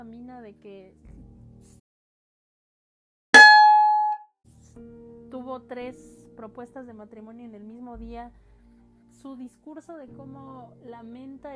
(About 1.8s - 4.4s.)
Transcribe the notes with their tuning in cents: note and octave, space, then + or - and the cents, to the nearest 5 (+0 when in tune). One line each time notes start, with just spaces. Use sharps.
G#5 +35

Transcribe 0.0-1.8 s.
a Mina de que